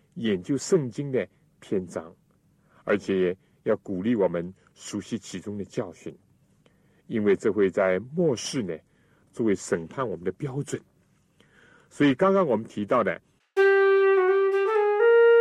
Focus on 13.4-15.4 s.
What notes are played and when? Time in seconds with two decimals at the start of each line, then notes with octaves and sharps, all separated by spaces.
13.56 G4
14.17 F#4
14.28 G4
14.51 G4
14.67 A4
14.75 G#4
15.00 A#4